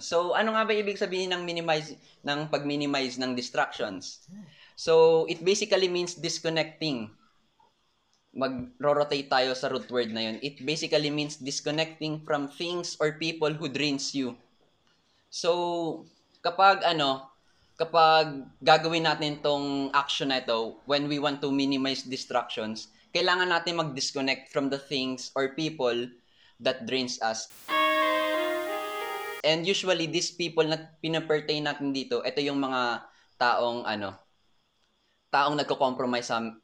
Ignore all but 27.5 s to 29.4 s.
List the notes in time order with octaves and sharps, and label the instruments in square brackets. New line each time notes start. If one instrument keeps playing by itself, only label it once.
[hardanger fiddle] D#4 [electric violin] C#5
[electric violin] C5
F4
[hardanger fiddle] G4 [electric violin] G#4
[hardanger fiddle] A#4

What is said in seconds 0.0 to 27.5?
So, ano nga ba ibig sabihin ng minimize ng pag-minimize ng distractions? So, it basically means disconnecting. Mag-rotate tayo sa root word na yun. It basically means disconnecting from things or people who drains you. So, kapag ano, kapag gagawin natin tong action na ito, when we want to minimize distractions, kailangan natin mag-disconnect from the things or people that drains us.